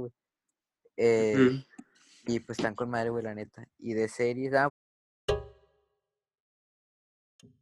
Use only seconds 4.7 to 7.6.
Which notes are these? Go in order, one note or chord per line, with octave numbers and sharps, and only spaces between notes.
G4 G#4 B4 C#5 D#5 G#5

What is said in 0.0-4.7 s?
güey. Eh. Y pues están con madre, güey, la neta. Y de series, ah,